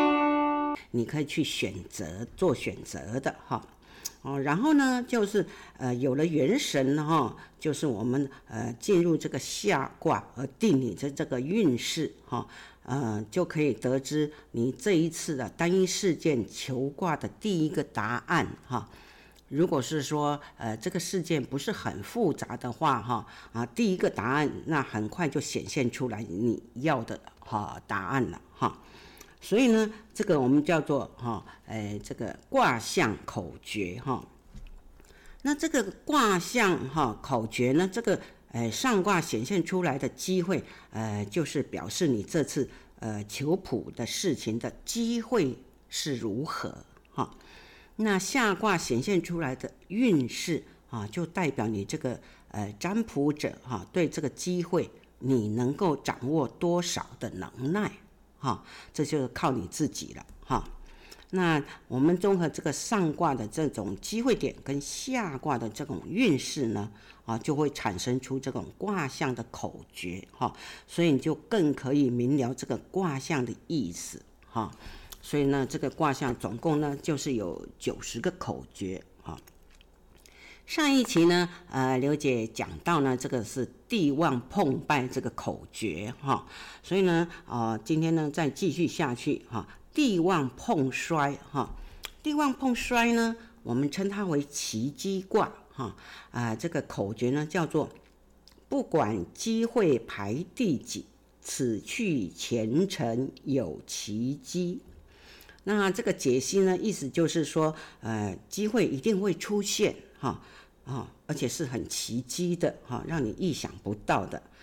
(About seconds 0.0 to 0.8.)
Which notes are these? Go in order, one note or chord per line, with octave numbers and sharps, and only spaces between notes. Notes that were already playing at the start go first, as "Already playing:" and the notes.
Already playing: D4 F#4